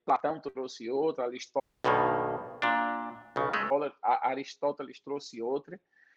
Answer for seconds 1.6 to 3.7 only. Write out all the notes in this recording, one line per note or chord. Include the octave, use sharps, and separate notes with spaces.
B1 G2 B2 D#3 A#3
A#2 D4
B1 C#3
G#3 A3